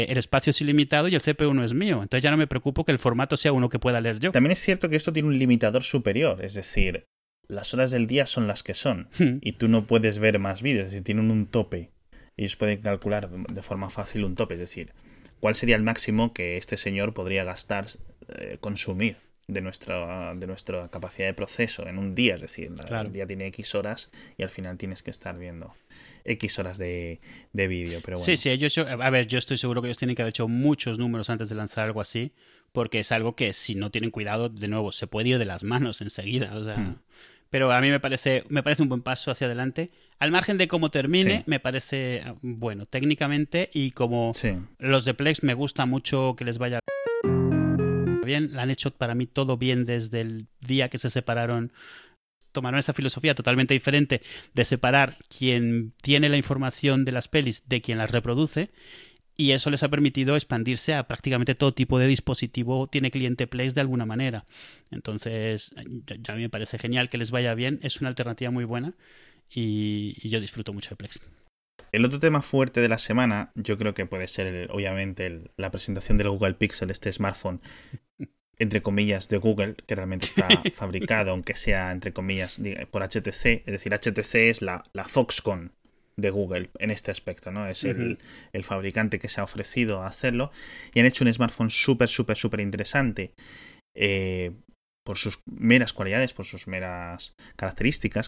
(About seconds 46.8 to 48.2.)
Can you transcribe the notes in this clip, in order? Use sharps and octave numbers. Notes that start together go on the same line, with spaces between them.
C#5
A#4
F2 C3 F3 C4 G4
D#4
G#4
F4